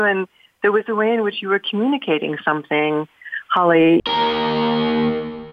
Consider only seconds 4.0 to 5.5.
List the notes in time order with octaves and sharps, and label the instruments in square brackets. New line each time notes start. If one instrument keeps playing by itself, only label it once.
[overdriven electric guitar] D#2 A#4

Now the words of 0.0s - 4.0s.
and there was a way in which you were communicating something, Holly,